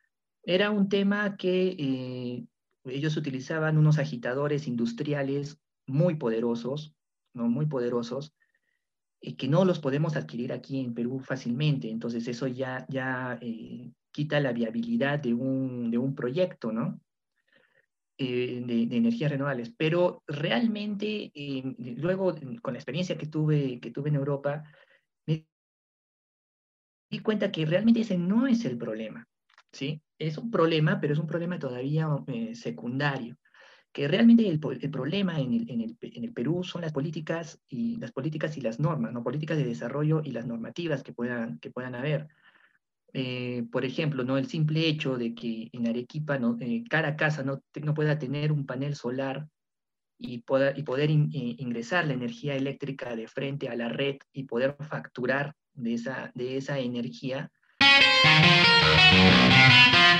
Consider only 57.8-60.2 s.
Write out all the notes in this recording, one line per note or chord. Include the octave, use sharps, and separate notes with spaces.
C#4
C5
D#3
F3
A#4
D#2
F#4
F#2
B1
C3
B3
F3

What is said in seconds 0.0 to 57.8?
era un tema que eh, ellos utilizaban unos agitadores industriales muy poderosos, ¿no? muy poderosos, y que no los podemos adquirir aquí en Perú fácilmente. Entonces eso ya, ya eh, quita la viabilidad de un, de un proyecto, ¿no? Eh, de, de, energías renovables. Pero realmente, eh, luego, con la experiencia que tuve, que tuve en Europa, me di cuenta que realmente ese no es el problema, ¿sí? Es un problema, pero es un problema todavía secundario que realmente el, problema en el, en, el, en el, Perú son las políticas y las políticas y las normas, ¿no? políticas de desarrollo y las normativas que puedan, que puedan haber. Eh, por ejemplo, ¿no? el simple hecho de que en Arequipa no, eh, cada casa no, no, pueda tener un panel solar y, pueda, y poder eh, ingresar la energía eléctrica de frente a la red y poder facturar de esa, de esa energía,